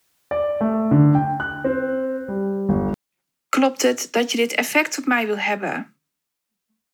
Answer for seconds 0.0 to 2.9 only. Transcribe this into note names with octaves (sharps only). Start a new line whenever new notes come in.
D5
A3
D3
G5
F#6
C4
G3
G1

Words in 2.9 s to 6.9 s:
Klopt het dat je dit effect op mij wil hebben?